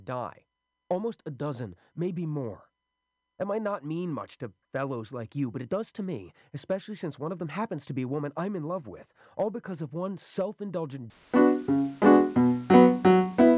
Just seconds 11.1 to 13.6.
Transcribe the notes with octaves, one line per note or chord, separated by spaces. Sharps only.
B3 D4 F#4
C#3
G#3 B3 D4 F#4
B2
F#3 B3
F#3
B3 E4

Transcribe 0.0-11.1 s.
die. Almost a dozen, maybe more. That might not mean much to fellows like you, but it does to me, especially since one of them happens to be a woman I'm in love with, all because of one self indulgent